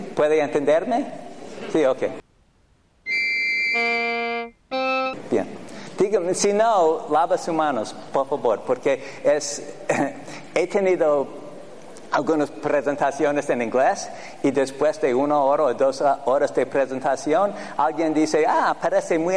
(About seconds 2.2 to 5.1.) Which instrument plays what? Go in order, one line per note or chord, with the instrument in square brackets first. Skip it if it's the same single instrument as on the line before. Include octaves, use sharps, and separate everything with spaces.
[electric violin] C7 D7
[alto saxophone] A#3
[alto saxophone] C4 [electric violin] E6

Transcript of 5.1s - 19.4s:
bien. Dígame, si no, lava sus manos, por favor, porque es, he tenido algunas presentaciones en inglés y después de una hora o dos horas de presentación, alguien dice, ah, parece muy